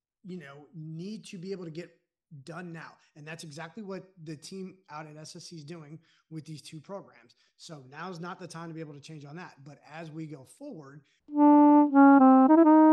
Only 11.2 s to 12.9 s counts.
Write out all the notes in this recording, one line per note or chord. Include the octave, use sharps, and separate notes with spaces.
D4
C#4
C4
D#4
E4
D#4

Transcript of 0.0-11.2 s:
you know, need to be able to get done now. And that's exactly what the team out at SSC is doing with these two programs. So now's not the time to be able to change on that. But as we go forward,